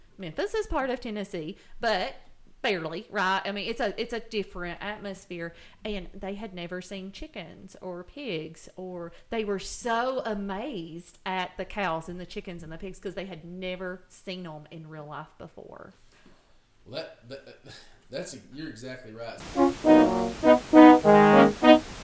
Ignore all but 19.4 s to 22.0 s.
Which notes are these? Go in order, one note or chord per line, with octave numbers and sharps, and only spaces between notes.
C#4 F4
A#2 F#3 A#3 B3 D#4
B3 D#4
B3 D#4
D#3 G#3
A#3 C#4
B3 D#4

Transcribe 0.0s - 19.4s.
Memphis is part of Tennessee, but barely, right? I mean, it's a it's a different atmosphere, and they had never seen chickens or pigs, or they were so amazed at the cows and the chickens and the pigs because they had never seen them in real life before. Well, that, that that's you're exactly right.